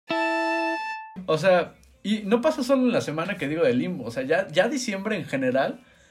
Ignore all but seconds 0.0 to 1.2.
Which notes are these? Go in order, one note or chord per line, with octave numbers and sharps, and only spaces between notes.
E4 A5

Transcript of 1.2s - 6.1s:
O sea, y no pasa solo en la semana que digo de limbo, o sea, ya, ya diciembre en general,